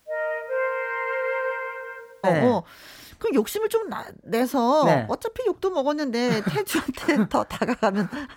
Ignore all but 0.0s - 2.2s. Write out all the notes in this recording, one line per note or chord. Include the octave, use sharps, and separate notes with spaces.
A#4 D#5
A#4 C5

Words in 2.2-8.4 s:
네. 어. 그럼 욕심을 좀 나, 내서 네. 어차피 욕도 먹었는데 태주한테 더 다가가면